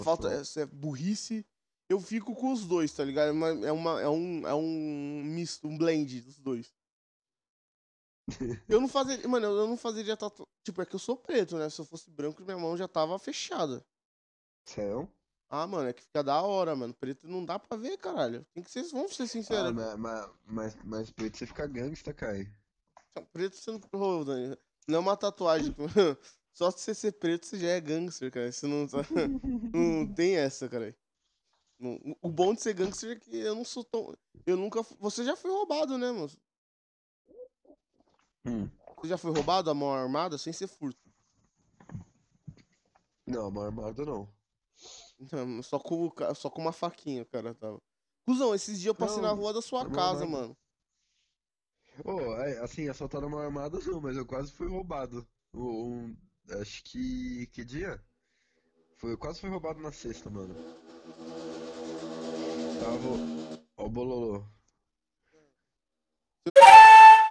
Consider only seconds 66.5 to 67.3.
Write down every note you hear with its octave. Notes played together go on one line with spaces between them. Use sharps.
C#5
A#5
G5
A5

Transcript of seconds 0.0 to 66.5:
é, falta, se é burrice. Eu fico com os dois, tá ligado? É, uma, é, uma, é, um, é um misto, um blend dos dois. eu não fazeria, mano, eu não fazeria tatuagem. Tipo, é que eu sou preto, né? Se eu fosse branco, minha mão já tava fechada. Céu? Ah, mano, é que fica da hora, mano. Preto não dá pra ver, caralho. Tem que ser, vamos ser sinceros. Ah, mas, mas, mas, preto você fica gangsta, Kai. Preto você não. Oh, não é uma tatuagem. Só se você ser preto, você já é gangster, cara. Você não, tá... não tem essa, cara. O bom de ser gangster é que eu não sou tão. Eu nunca. Você já foi roubado, né, mano? Hum. Você já foi roubado a mão armada sem ser furto? Não, a mão armada não. Não, só com, só com uma faquinha, cara tava. Cusão, esses dias eu passei não, na rua da sua casa, mano. Ô, oh, é, assim, assaltaram uma armada não, mas eu quase fui roubado. Um, acho que. Que dia? Foi, eu quase fui roubado na sexta, mano. Tava. Ó o bololô. Você